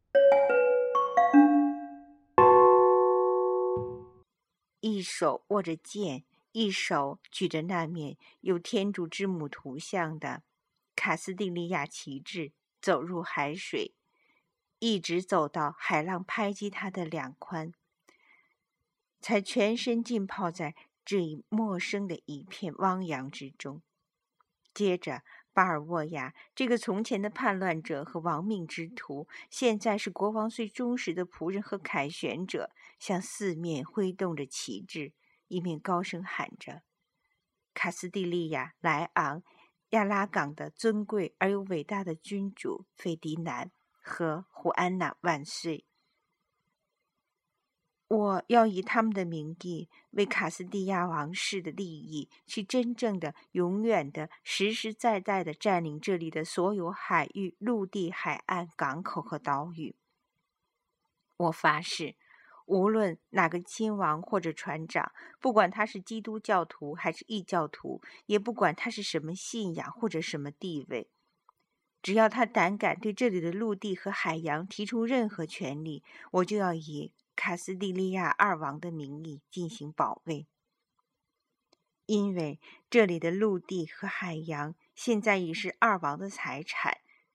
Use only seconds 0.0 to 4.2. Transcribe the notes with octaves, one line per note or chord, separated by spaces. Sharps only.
C#5
G#5
B4
C#6
F5
D4
F#4 B4 A5 C6 C#6